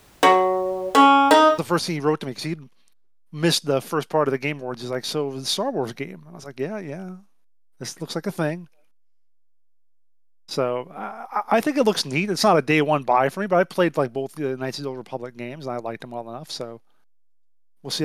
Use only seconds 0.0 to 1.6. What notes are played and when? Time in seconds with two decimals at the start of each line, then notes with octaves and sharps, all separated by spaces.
0.23 F#3
0.95 C#4
1.31 D#4